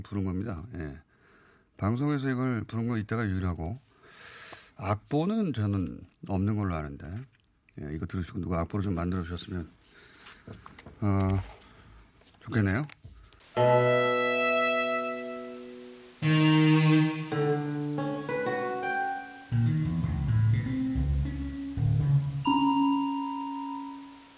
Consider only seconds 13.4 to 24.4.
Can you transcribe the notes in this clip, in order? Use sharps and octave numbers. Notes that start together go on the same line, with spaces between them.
B2 E5
D#3
D3
C#4
B4
F#4
G5
A#2
D#3
E2
C#2
A2
B2
C4
C#2
C#4
D1
C#3
C#4 A#5 B5 F7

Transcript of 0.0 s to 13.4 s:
부른 겁니다. 예. 방송에서 이걸 부른 거 이때가 유일하고 악보는 저는 없는 걸로 아는데 예, 이거 들으시고 누가 악보를 좀 만들어 주셨으면 어, 좋겠네요.